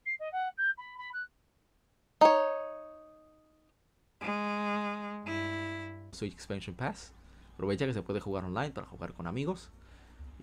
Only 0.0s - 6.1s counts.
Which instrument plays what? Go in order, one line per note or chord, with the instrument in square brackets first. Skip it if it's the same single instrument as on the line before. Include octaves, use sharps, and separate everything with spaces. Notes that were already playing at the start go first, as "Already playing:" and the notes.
[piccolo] C7
D#5
F#5
G6
B5
B5
F#6
[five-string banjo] D#4 C#5
[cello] G#3
G2 E4